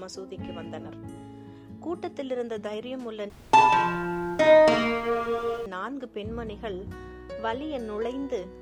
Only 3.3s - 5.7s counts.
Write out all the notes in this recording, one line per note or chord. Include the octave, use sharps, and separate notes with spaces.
A5
F3
D#4
A#3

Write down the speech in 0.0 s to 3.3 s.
மசூதிக்கு வந்தனர். கூட்டத்தில் இருந்த தைரியம் உள்ள